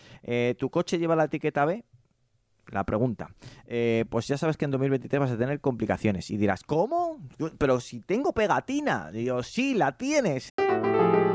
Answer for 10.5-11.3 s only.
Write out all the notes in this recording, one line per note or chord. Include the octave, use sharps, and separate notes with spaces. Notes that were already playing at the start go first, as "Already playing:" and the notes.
G4
A2 F#4
A2 G4
A4
F3 G#4
G#3 G4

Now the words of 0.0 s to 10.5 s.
Eh, ¿Tu coche lleva la etiqueta B? La pregunta. Eh, pues ya sabes que en 2023 vas a tener complicaciones. Y dirás, ¿cómo? Pero si tengo pegatina. Digo, sí, la tienes.